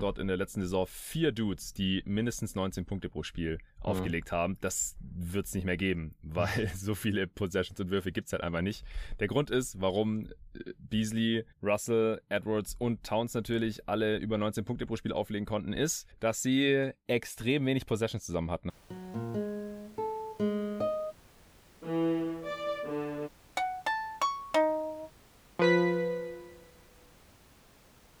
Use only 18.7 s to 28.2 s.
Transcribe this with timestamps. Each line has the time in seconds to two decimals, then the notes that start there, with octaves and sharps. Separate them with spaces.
18.90 F#3
19.14 A#2
19.34 G#3
19.98 A4
20.40 G#3
20.80 D#5
21.85 E3
22.45 D5
22.86 D3
23.57 F#5
23.86 A5
24.21 C#6
24.54 D#4
25.59 F3 B4 B6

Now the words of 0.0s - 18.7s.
dort in der letzten Saison vier Dudes, die mindestens 19 Punkte pro Spiel hm. aufgelegt haben. Das wird es nicht mehr geben, weil so viele Possessions und Würfe gibt's halt einfach nicht. Der Grund ist, warum Beasley, Russell, Edwards und Towns natürlich alle über 19 Punkte pro Spiel auflegen konnten, ist, dass sie extrem wenig Possessions zusammen hatten.